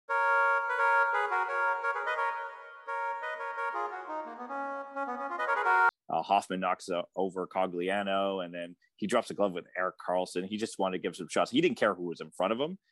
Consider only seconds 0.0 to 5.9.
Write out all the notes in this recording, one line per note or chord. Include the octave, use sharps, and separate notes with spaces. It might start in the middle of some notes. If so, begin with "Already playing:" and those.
A#4 C#5
B4
A#4 C#5
G#4 B4
F#4 A#4
A#4 C#5
A#4 C#5
G#4 B4
B4 D#5
A#4 C#5
A#4 C#5
B4 D#5
A#4 C#5
A#4 C#5
F4 G#4
F#4
D#4
A#3
B3
C#4
C#4
B3
C#4
F4
B4 D#5
A#4 C#5
G#4 B4
F#4 A#4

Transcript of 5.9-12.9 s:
uh, Hoffman knocks uh, over Cogliano, and then he drops a glove with Erik Karlsson. He just wanted to give some shots. He didn't care who was in front of him.